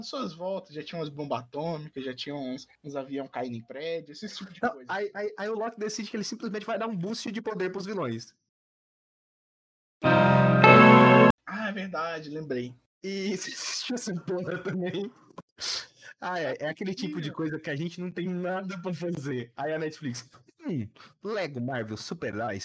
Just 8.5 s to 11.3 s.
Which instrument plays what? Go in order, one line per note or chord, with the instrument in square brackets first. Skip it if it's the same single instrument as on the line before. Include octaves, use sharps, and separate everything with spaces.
[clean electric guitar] C3 F3 G3 [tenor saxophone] D#4
[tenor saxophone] B2 [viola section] A3 C#5 C6 [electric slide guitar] A4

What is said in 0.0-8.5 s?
suas voltas, já tinha umas bombas atômicas, já tinha uns, uns aviões caindo em prédios, esse tipo de Não, coisa. aí, aí, aí o Loki decide que ele simplesmente vai dar um boost de poder pros vilões.